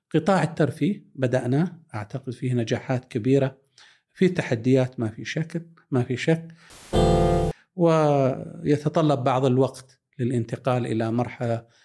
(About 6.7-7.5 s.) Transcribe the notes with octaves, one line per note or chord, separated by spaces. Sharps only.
D1 A2 D3 E3 F3 G4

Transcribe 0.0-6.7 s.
قطاع الترفيه بدانا أعتقد فيه نجاحات كبيرة في تحديات ما في شك ما في شك